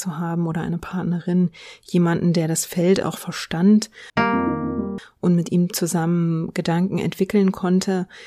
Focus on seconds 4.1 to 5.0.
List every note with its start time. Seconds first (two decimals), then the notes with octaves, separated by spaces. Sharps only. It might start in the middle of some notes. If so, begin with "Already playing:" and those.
4.17 G3 A#3
4.33 F2
4.47 D#3
4.62 F2
4.78 G3